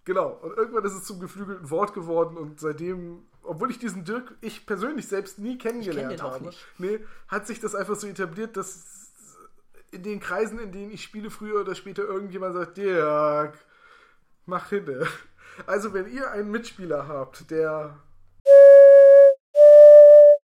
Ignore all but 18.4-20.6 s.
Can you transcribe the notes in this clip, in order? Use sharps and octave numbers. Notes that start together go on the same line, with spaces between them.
C#5
D5